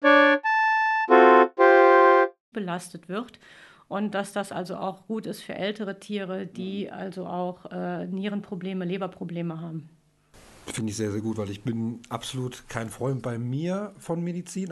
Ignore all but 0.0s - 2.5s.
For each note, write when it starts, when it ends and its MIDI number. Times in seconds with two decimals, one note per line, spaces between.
0.04 0.34 62
0.04 0.34 73
0.04 0.34 74
0.44 1.04 81
1.10 1.42 60
1.10 1.42 65
1.10 1.42 66
1.10 1.42 69
1.59 2.23 65
1.59 2.23 67
1.59 2.23 72